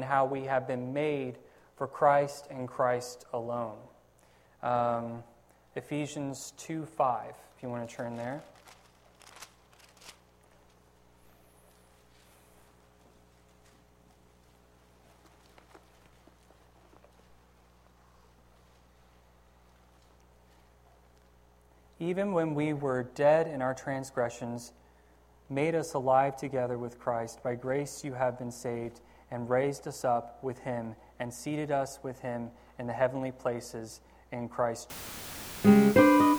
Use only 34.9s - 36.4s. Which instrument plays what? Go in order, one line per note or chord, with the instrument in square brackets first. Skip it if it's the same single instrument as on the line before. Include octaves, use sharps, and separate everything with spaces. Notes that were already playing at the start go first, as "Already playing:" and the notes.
[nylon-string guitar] C#3 G3 G#3
[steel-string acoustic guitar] D4 B4 [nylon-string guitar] C5
[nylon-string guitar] D#5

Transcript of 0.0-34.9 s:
how we have been made for Christ and Christ alone. Um, Ephesians 2 5, if you want to turn there. Even when we were dead in our transgressions, made us alive together with Christ. By grace you have been saved, and raised us up with him, and seated us with him in the heavenly places in Christ